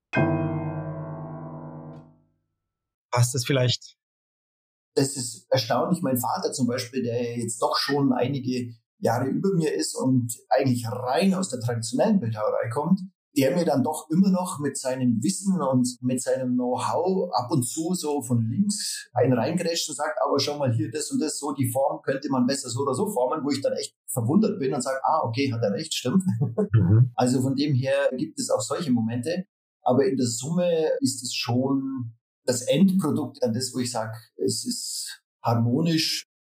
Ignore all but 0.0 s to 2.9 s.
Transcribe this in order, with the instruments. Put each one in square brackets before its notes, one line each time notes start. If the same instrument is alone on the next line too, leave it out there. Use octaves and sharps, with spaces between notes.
[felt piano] G1 D#3 E4 G6 C7 D#7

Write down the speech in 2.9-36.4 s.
passt es vielleicht? Das ist erstaunlich. Mein Vater zum Beispiel, der jetzt doch schon einige Jahre über mir ist und eigentlich rein aus der traditionellen Bildhauerei kommt, der mir dann doch immer noch mit seinem Wissen und mit seinem Know-how ab und zu so von links einen reingrätscht und sagt, aber schau mal hier das und das, so die Form könnte man besser so oder so formen, wo ich dann echt verwundert bin und sage, ah, okay, hat er recht, stimmt. Mhm. Also von dem her gibt es auch solche Momente. Aber in der Summe ist es schon das Endprodukt an das, wo ich sage, es ist harmonisch,